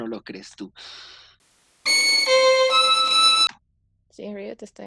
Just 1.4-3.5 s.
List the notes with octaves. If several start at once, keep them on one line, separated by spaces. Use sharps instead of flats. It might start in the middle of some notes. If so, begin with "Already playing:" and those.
C#7
C5
E6
E6